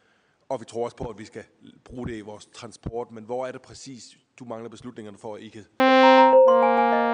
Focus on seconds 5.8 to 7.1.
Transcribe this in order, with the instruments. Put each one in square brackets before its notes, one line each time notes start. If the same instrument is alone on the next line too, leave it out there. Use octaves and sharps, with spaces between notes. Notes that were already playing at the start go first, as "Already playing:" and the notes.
Already playing: [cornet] C4
[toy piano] C5
A#5
A#5
C5
[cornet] A#3 [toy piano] C6
[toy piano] G#5
G#5
D#5